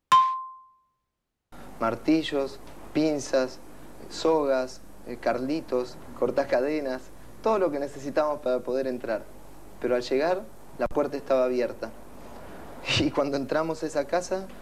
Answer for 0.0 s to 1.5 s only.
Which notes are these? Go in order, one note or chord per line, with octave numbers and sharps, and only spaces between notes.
C6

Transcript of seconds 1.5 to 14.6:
Martillos, pinzas, sogas, eh, carlitos, cortacadenas, todo lo que necesitábamos para poder entrar. Pero al llegar, la puerta estaba abierta. Y cuando entramos a esa casa,